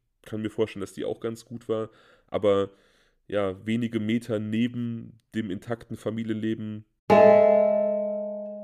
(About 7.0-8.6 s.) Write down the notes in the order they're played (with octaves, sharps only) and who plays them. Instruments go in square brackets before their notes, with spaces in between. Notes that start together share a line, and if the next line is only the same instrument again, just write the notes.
[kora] G#3 [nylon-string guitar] A4 E5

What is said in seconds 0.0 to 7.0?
kann mir vorstellen, dass die auch ganz gut war. Aber ja, wenige Meter neben dem intakten Familienleben